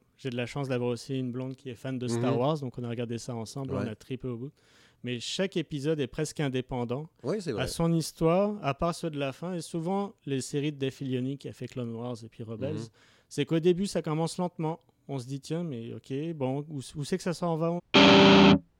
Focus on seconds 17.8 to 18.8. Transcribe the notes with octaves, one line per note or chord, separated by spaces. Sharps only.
E2 G3 C#4 D4 G4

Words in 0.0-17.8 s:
J'ai de la chance d'avoir aussi une blonde qui est fan de Star Mhm. Wars, donc on a regardé ça ensemble, Ouais. on a trippé au bout. Mais chaque épisode est presque indépendant, Oui, c'est vrai. à son histoire, à part ceux de la fin. Et souvent, les séries de Dave Filoni qui a fait Clone Wars et puis Rebels, Mhm. c'est qu'au début, ça commence lentement. On se dit, tiens, mais ok, bon, où, où c'est que ça s'en va On